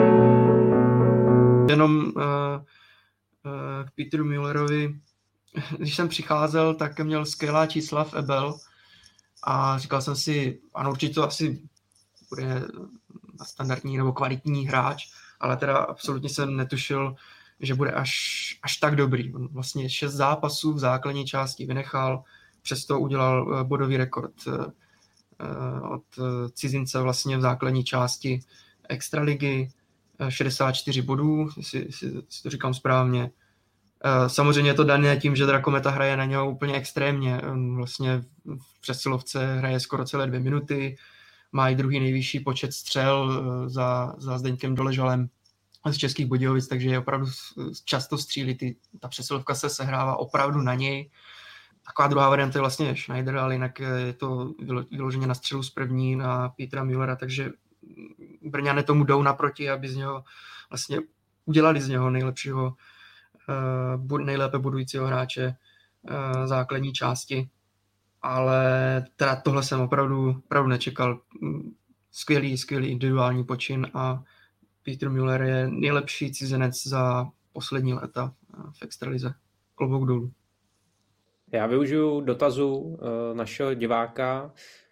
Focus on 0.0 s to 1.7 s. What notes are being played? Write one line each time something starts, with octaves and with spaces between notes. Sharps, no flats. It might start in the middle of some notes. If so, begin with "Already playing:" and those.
Already playing: B2 F#3 A3
B2
F#3 A3
B2
F#3 A3
B2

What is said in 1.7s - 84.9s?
jenom uh, uh, k Peteru Müllerovi, když jsem přicházel, tak měl skvělá čísla v Ebel a říkal jsem si, ano, určitě to asi bude standardní nebo kvalitní hráč, ale teda absolutně jsem netušil, že bude až, až tak dobrý. On vlastně šest zápasů v základní části vynechal, přesto udělal eh, bodový rekord eh, eh, od cizince vlastně v základní části extraligy, 64 bodů, si, si, to říkám správně. Samozřejmě je to dané tím, že Drakometa hraje na něho úplně extrémně. Vlastně v přesilovce hraje skoro celé dvě minuty, má i druhý nejvyšší počet střel za, za Zdeňkem Doležalem z Českých Budějovic, takže je opravdu často střílí, ty, ta přesilovka se sehrává opravdu na něj. Taková druhá varianta je vlastně Schneider, ale jinak je to vyloženě na střelu z první na Petra Müllera, takže Brňané tomu jdou naproti, aby z něho vlastně udělali z něho nejlepšího, uh, nejlépe budujícího hráče uh, základní části. Ale teda tohle jsem opravdu, opravdu nečekal. Skvělý, skvělý individuální počin a Peter Müller je nejlepší cizinec za poslední léta v extralize. Klobouk dolů. Já využiju dotazu eh, našeho diváka